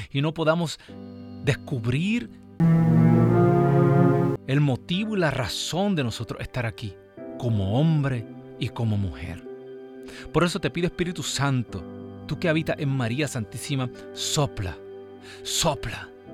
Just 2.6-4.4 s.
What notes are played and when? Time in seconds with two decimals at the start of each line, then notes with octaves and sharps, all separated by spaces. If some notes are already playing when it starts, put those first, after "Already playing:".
Already playing: A#1 A#2 E3
2.91 E3
3.33 C#3 F3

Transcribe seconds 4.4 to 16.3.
el motivo y la razón de nosotros estar aquí, como hombre y como mujer. Por eso te pido Espíritu Santo, tú que habitas en María Santísima, sopla Sopla,